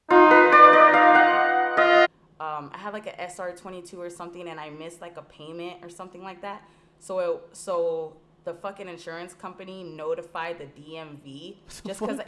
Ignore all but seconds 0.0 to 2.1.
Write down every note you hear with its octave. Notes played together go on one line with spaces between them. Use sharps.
D#4 F4
B4
D#4 D5
D#5
F5
F#5
F4 D#5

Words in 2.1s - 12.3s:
um, I had like a SR22 or something, and I missed like a payment or something like that. So it, so the fucking insurance company notified the DMV just because.